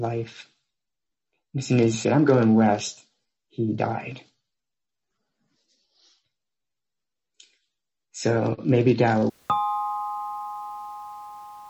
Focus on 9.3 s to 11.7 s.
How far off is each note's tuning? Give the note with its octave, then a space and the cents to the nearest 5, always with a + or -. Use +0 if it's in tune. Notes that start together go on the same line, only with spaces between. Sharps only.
G#5 +0 C6 +5 D#6 +0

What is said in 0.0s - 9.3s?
life. As soon as he said, I'm going west, he died. So maybe Dao